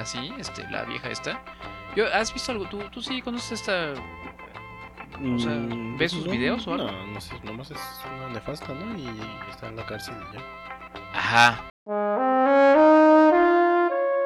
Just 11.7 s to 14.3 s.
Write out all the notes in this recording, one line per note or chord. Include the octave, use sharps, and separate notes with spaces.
G#3
C4
C#4
D#4
F4
C#5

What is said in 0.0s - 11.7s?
así, este, la vieja esta. Yo, ¿Has visto algo? ¿Tú, tú sí conoces esta O sea, Mm, ¿ves sus no, videos o algo? No, no sé, nomás es una nefasta, ¿no? Y está en la cárcel y ya. Ajá.